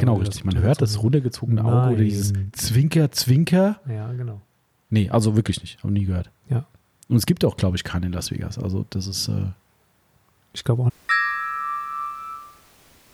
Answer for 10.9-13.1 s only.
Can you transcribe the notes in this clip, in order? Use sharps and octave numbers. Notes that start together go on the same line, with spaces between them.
D6 E6 G#6 A#6